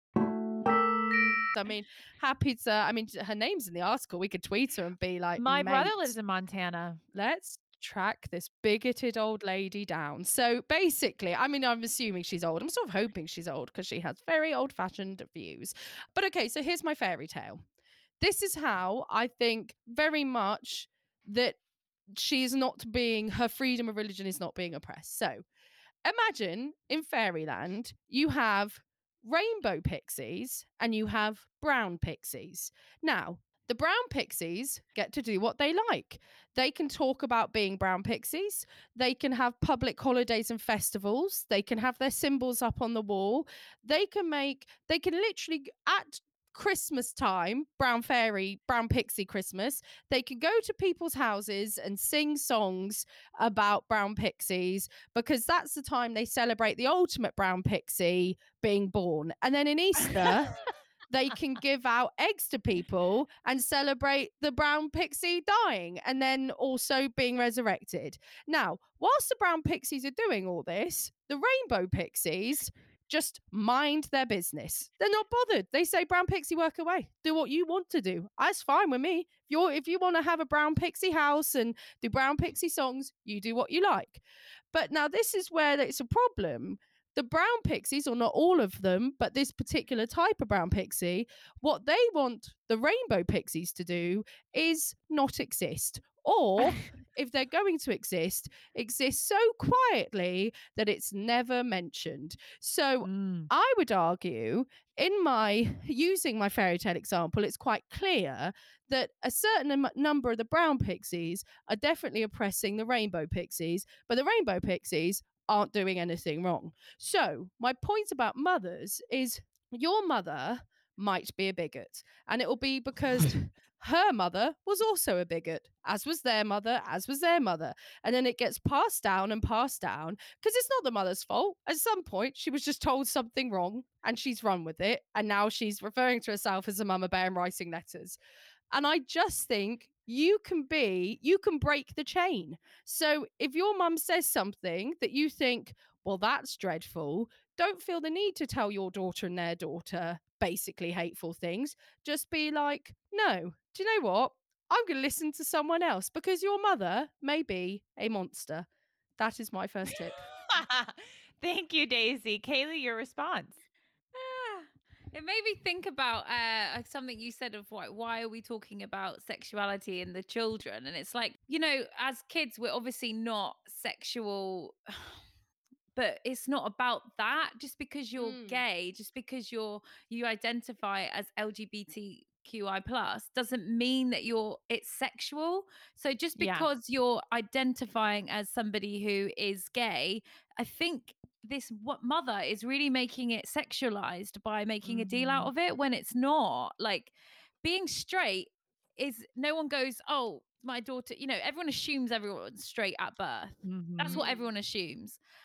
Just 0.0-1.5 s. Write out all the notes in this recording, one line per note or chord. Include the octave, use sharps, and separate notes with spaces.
A3 E4 F#4
A3 A#4 G5 D6 E6 B6
A#6 D7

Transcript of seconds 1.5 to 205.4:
I mean, happy to, I mean, her name's in the article. We could tweet her and be like, My brother lives in Montana. let's track this bigoted old lady down. So basically, I mean, I'm assuming she's old. I'm sort of hoping she's old because she has very old fashioned views. But okay, so here's my fairy tale. This is how I think very much that she's not being, her freedom of religion is not being oppressed. So imagine in fairyland, you have rainbow pixies and you have brown pixies. Now, the brown pixies get to do what they like. They can talk about being brown pixies. They can have public holidays and festivals. They can have their symbols up on the wall. They can make, they can literally, at Christmas time, brown fairy, brown pixie Christmas, they can go to people's houses and sing songs about brown pixies because that's the time they celebrate the ultimate brown pixie being born. And then in Easter, they can give out eggs to people and celebrate the brown pixie dying and then also being resurrected. Now, whilst the brown pixies are doing all this, the rainbow pixies just mind their business. They're not bothered. They say, "Brown pixie, work away. Do what you want to do. That's fine with me. If you're if you want to have a brown pixie house and do brown pixie songs, you do what you like." But now this is where it's a problem. The brown pixies, or not all of them, but this particular type of brown pixie, what they want the rainbow pixies to do is not exist. Or if they're going to exist, exist so quietly that it's never mentioned. So Mm. I would argue, in my using my fairy tale example, it's quite clear that a certain am- number of the brown pixies are definitely oppressing the rainbow pixies, but the rainbow pixies aren't doing anything wrong. So, my point about mothers is your mother might be a bigot, and it will be because her mother was also a bigot, as was their mother, as was their mother. And then it gets passed down and passed down because it's not the mother's fault. At some point, she was just told something wrong and she's run with it. And now she's referring to herself as a mama bear and writing letters. And I just think you can be, you can break the chain. So if your mum says something that you think, well, that's dreadful, don't feel the need to tell your daughter and their daughter basically hateful things. Just be like, no, do you know what? I'm going to listen to someone else because your mother may be a monster. That is my first tip. Thank you, Daisy. Kaylee, your response. Ah, it made me think about uh, something you said of why, why are we talking about sexuality in the children? And it's like, you know, as kids, we're obviously not sexual, but it's not about that. Just because you're Mm. gay, just because you're you identify as LGBTQI plus doesn't mean that you're it's sexual. So just Yeah. because you're identifying as somebody who is gay, I think this what mother is really making it sexualized by making a deal out Mhm. of it when it's not like being straight is no one goes oh my daughter you know everyone assumes everyone's straight at birth that's what Mhm. everyone assumes